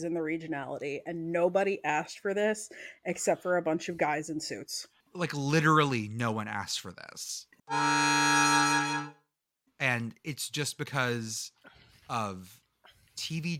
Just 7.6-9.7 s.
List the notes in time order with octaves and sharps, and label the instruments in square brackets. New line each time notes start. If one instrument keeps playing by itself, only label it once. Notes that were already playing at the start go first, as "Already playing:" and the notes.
[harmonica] D3 A#4 G#5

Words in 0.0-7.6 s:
in the regionality, and nobody asked for this except for a bunch of guys in suits. like literally no one asked for this.